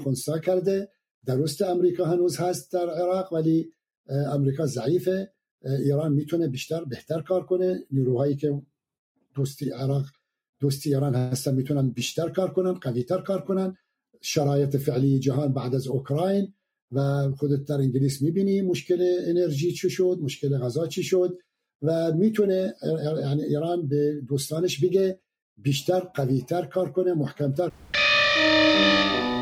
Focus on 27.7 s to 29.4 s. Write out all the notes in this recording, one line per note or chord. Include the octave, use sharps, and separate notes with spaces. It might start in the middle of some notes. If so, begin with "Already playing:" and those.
D5 D#5
D#4
G2
B2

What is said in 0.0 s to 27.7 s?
خونسا کرده. درست امریکا هنوز هست در عراق ولی امریکا ضعیفه. ایران می‌تونه بیشتر بهتر کار کنه. نیروهایی که دوستی عراق دوستی ایران هستن می‌تونن بیشتر کار کنن قویتر کار کنن. شرایط فعلی جهان بعد از اوکراین و خودت در انگلیس می‌بینی مشکل انرژی چی شد مشکل غذا چی شد و می‌تونه یعنی ایران به دوستانش بگه بیشتر قویتر کار کنه محکمتر